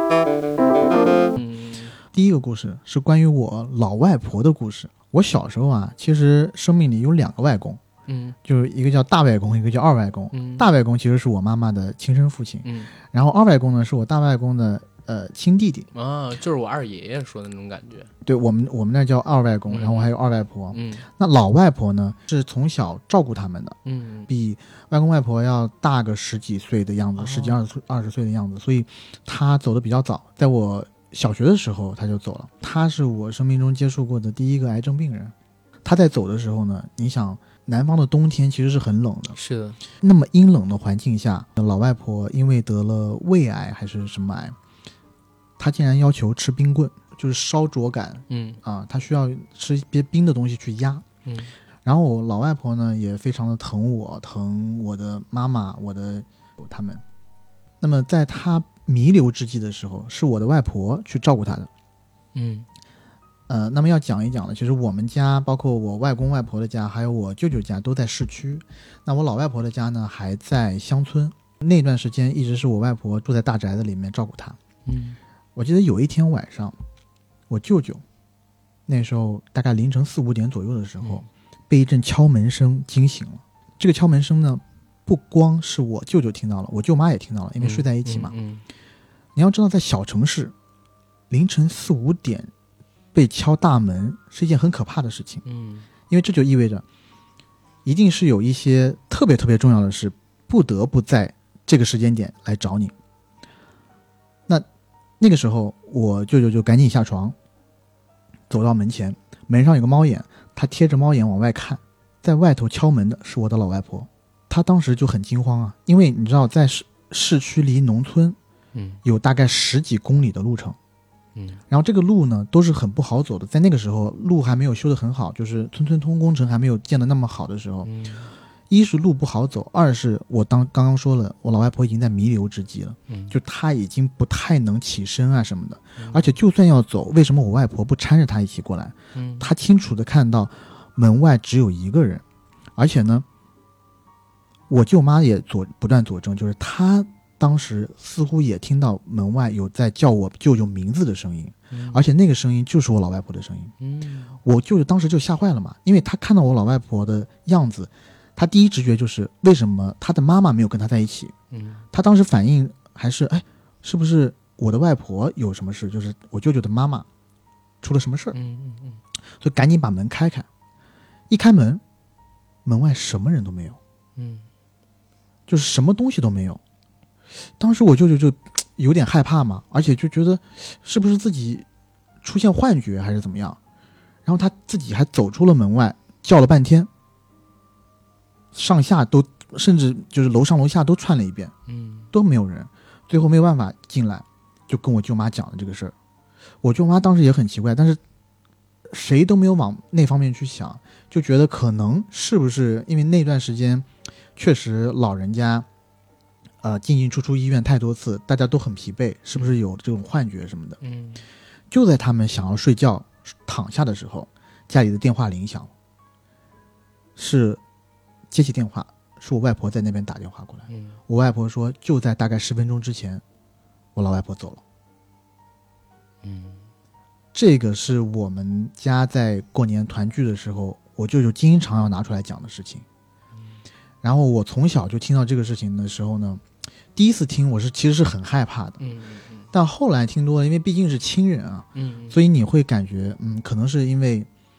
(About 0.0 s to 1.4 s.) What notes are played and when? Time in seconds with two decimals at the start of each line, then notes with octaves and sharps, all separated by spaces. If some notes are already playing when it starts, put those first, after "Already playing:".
Already playing: E4 G4
0.10 E3
0.26 D3
0.42 D3
0.58 C3 C4 E4
0.70 E4 G4
0.74 D3
0.82 C4 E4
0.90 F3 A#3 D4
1.05 F3 A3 C4